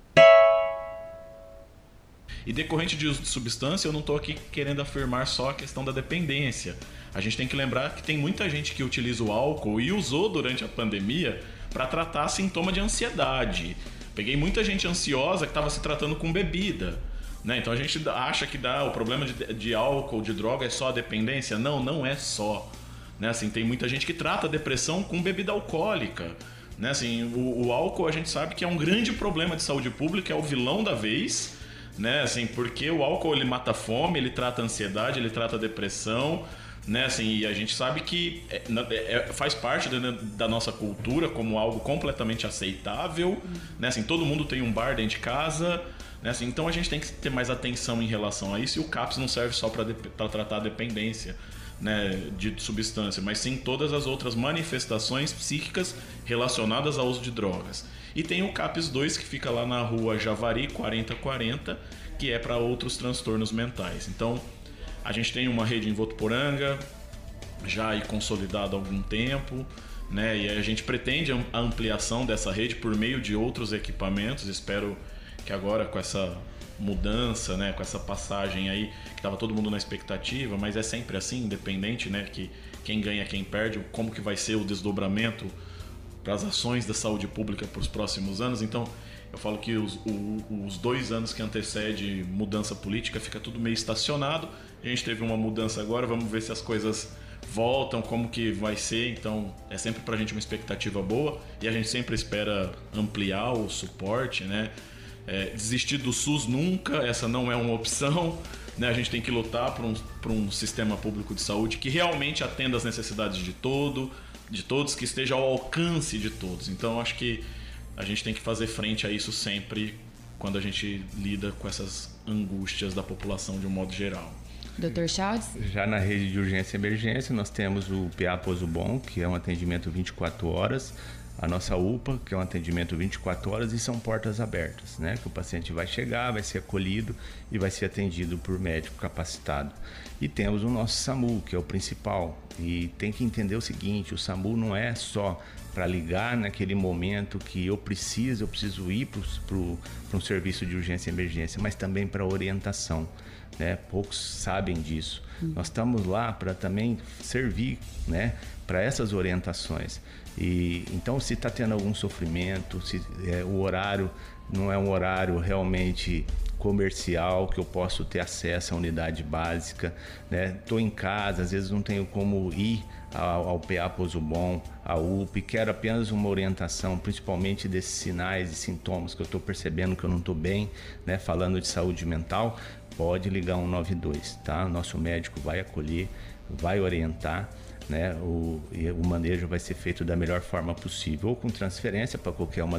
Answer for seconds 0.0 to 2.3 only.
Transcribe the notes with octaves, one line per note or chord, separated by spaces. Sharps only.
C#5 E5 G#5 B5